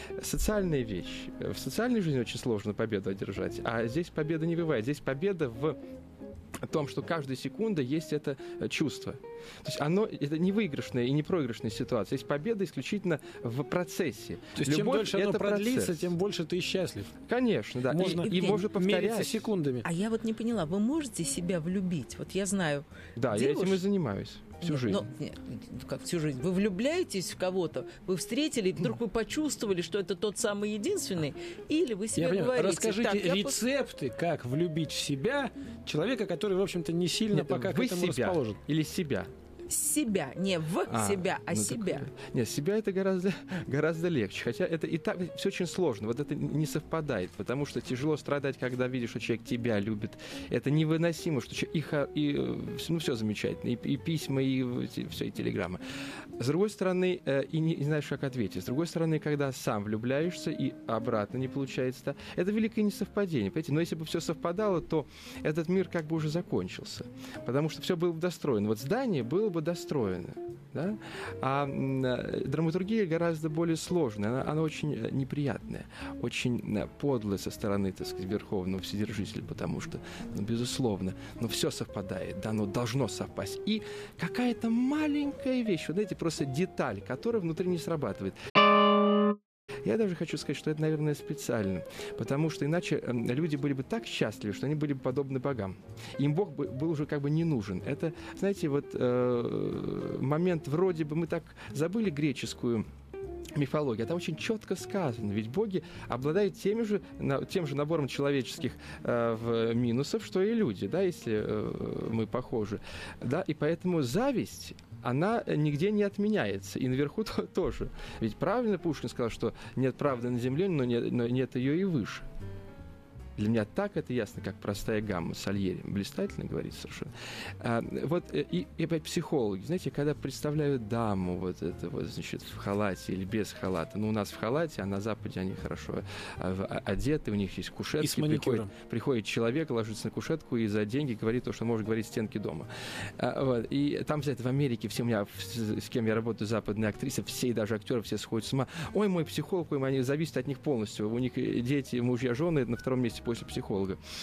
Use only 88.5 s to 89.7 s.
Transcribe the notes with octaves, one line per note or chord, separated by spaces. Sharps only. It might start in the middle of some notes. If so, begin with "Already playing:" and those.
G#3 D5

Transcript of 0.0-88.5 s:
социальная вещь. В социальной жизни очень сложно победу одержать, а здесь победа не бывает. Здесь победа в о том, что каждая секунда есть это э, чувство. То есть оно, это не выигрышная и не проигрышная ситуация. Есть победа исключительно в процессе. То есть Любовь чем дольше оно продлится, процесс. тем больше ты счастлив. Конечно, да. Можно, и, и можно повторять. секундами. А я вот не поняла, вы можете себя влюбить? Вот я знаю. Да, девушек... я этим и занимаюсь всю жизнь. Но, нет, как всю жизнь. Вы влюбляетесь в кого-то, вы встретили, и вдруг вы почувствовали, что это тот самый единственный, или вы себе я говорите... Расскажите так, рецепты, я... как влюбить в себя человека, который, в общем-то, не сильно нет, пока к этому себя расположен. Или себя себя, не в а, себя, а ну, себя. Так, нет, себя это гораздо, гораздо легче. Хотя это и так все очень сложно. Вот это не совпадает, потому что тяжело страдать, когда видишь, что человек тебя любит. Это невыносимо, что их и, ну, все замечательно. И, и письма, и все, и телеграммы. С другой стороны, э, и не, не знаешь, как ответить. С другой стороны, когда сам влюбляешься и обратно не получается, это великое несовпадение. Понимаете? Но если бы все совпадало, то этот мир как бы уже закончился. Потому что все было бы достроено. Вот здание было бы достроено. Да? А драматургия гораздо более сложная, она, она очень э, неприятная, очень э, подлая со стороны, так сказать, Верховного Вседержителя, потому что, ну, безусловно, ну, все совпадает, да, оно должно совпасть. И какая-то маленькая вещь, вот знаете, просто деталь, которая внутри не срабатывает.